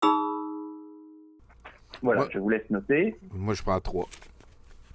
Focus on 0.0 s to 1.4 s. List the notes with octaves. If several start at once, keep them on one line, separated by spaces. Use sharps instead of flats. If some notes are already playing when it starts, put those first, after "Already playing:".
D#4 G#4 B5 D#6 E6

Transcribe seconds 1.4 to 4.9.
Voilà, je vous laisse noter. Moi, je prends trois.